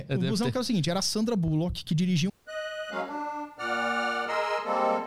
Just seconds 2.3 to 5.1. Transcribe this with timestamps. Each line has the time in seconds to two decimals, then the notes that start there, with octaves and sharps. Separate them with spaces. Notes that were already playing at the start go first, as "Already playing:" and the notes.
2.47 D#5 F#6
2.91 F#3 G#3 A#3 C#4 F5
3.07 D4
3.59 A#2 D5 F#5 F6
4.28 G#4 A#4 D#5 C6 E6
4.65 G3 G#3 A#3 C4 A4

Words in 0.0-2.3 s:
o deve busão ter. que era o seguinte, era a Sandra Bullock que dirigia